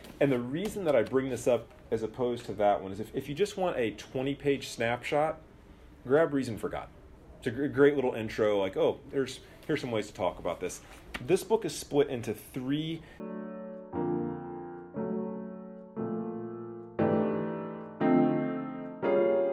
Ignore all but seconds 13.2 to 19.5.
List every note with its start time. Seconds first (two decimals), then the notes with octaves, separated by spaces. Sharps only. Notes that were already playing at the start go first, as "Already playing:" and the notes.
Already playing: F#3 A3 D4
13.93 F2 D3 F3 A#3
14.94 F#3 A3 C#4
15.96 A#2 F3 A3
16.99 G#2 E3 A3 D4 G4
18.00 D3 F3 A3 C4 D#4
19.03 G3 A#3 C#4 F4 G#4